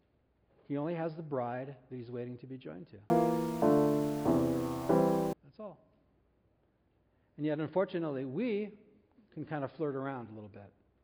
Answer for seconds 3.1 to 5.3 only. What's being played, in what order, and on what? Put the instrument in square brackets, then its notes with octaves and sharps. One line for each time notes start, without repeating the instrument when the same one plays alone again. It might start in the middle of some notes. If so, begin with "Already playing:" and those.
Already playing: [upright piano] E3 A#3 F4
D3 A3 D4 F4
E2 C3 E3
E3 G3 C4